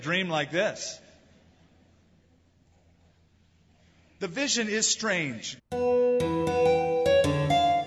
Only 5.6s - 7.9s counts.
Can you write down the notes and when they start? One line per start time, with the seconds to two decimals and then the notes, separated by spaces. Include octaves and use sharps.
5.72 B3
6.20 E3
6.47 B3
6.65 G5
7.06 C#5
7.24 D3
7.50 F5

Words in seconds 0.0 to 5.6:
dream like this. The vision is strange,